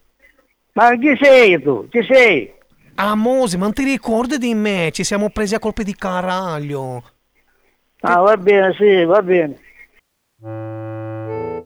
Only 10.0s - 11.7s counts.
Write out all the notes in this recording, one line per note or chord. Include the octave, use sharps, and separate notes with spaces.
A2
E2 A4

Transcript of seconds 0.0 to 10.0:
Ma chi sei tu? Chi sei? Amose, ma non ti ricordi di me? Ci siamo presi a colpi di caraglio. Ah, va bene, sì, va bene.